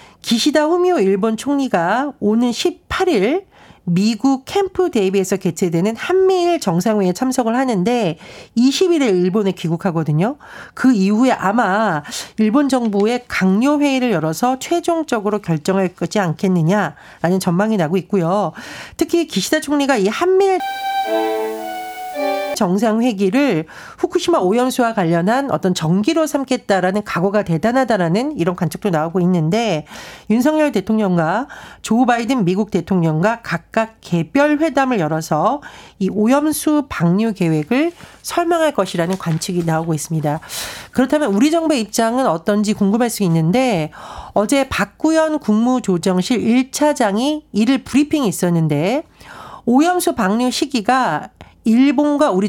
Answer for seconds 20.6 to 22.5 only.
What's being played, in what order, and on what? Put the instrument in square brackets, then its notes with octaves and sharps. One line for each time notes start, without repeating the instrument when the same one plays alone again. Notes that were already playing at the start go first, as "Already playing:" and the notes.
Already playing: [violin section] G5
A3 E4 A4
F#5
C#4 G4 D5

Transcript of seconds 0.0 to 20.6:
기시다 후미오 일본 총리가 오는 18일 미국 캠프 데이비에서 개최되는 한미일 정상회의에 참석을 하는데 21일 일본에 귀국하거든요. 그 이후에 아마 일본 정부의 강요 회의를 열어서 최종적으로 결정할 거지 않겠느냐라는 전망이 나고 있고요. 특히 기시다 총리가 이 한미일